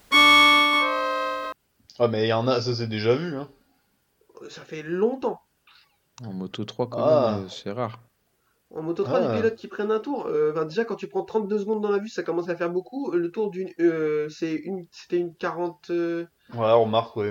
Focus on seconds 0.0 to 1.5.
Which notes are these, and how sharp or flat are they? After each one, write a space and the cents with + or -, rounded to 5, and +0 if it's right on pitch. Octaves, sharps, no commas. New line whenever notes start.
D4 +0 C#6 +0
C5 +0 D#5 +40